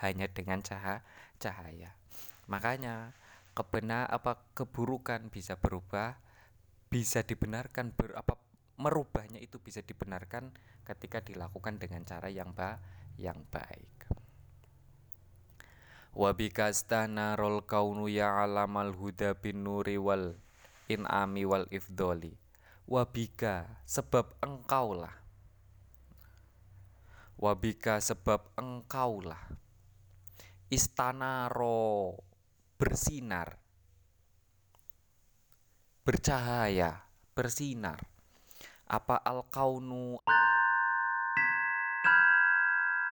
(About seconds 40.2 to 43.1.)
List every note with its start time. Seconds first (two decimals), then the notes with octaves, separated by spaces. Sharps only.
40.27 A#5 C6 F#6 G6 A6
41.37 G#6 B6 E7
42.04 B5 F6 G6 G#6 E7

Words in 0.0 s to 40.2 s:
hanya dengan cahaya. Makanya kebenar apa keburukan bisa berubah bisa dibenarkan ber, apa merubahnya itu bisa dibenarkan ketika dilakukan dengan cara yang ba yang baik. Wabikastana rol kaunu ya alamal huda bin nuri wal in'ami wal ifdoli. Wabika sebab engkaulah. Wabika sebab engkaulah. Istana ro bersinar, bercahaya, bersinar. Apa al-kaunu